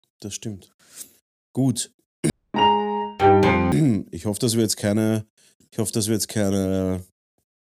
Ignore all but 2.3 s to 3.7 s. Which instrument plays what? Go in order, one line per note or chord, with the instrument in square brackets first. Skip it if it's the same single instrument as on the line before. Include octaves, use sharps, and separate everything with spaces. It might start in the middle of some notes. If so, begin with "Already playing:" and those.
[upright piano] G#3 A#5 F7
[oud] G2 [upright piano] D#4 G4 G5
[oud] F2 [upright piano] F3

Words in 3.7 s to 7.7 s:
Ich hoffe, dass wir jetzt keine, ich hoffe, dass wir jetzt keine,